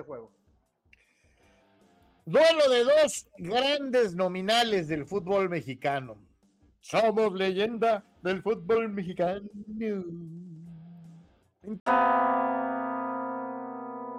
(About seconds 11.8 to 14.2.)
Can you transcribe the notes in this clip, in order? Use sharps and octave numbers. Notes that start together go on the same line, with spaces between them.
C3 A#3 B3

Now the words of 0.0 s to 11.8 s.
juego. Duelo de dos grandes nominales del fútbol mexicano. Somos leyenda del fútbol mexicano. En